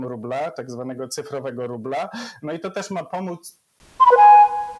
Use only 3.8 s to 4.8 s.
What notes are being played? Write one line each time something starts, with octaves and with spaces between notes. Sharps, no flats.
C6
B5
B4
G#5